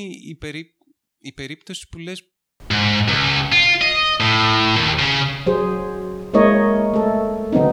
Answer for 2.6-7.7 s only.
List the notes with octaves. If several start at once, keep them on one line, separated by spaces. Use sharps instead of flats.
G#2
C#2
F4
D#5
A2
D#2
C#3
F#3 G#4 C5
G#3 A#3 E4 A#4 C#5 D#5
A3 A4
D3 F#3 B3 C4 D#4